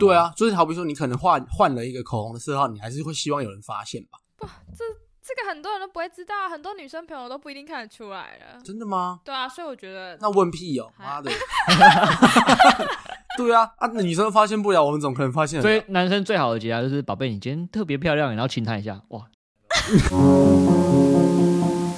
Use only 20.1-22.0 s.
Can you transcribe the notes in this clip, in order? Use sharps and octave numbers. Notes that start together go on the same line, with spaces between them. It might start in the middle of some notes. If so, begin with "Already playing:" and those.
Already playing: F#2
C#3
F#2
F3
C#3
F3
F3
F3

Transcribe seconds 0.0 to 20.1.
对，啊，就是好比说你可能换换了一个口红的色号，你还是会希望有人发现吧？这这个很多人都不会知道，很多女生朋友都不一定看得出来了。真的吗？对啊，所以我觉得那问屁哦，还妈的！对啊，啊，那女生发现不了，我们怎么可能发现？所以男生最好的解答就是宝贝，你今天特别漂亮，然后亲她一下，哇，